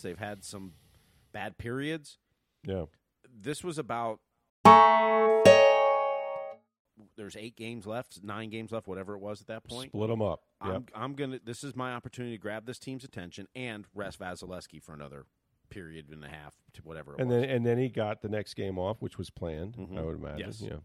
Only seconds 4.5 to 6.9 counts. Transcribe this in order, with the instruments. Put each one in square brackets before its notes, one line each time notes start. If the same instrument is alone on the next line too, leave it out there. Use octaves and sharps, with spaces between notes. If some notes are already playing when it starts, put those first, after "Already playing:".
[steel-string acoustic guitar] A3 [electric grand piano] G#5 A#5 C#6
[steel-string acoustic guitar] C#5 D#5 G5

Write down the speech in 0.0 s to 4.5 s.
They've had some bad periods. Yeah, This was about.